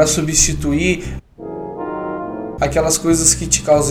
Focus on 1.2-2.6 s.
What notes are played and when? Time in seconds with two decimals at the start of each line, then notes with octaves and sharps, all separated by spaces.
1.39 C2 F#2 E3 A#3 G#4
1.76 G#1 F2 D#3 F#3 F4 A#4
2.19 B1 F2 A2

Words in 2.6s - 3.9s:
aquelas coisas que te causam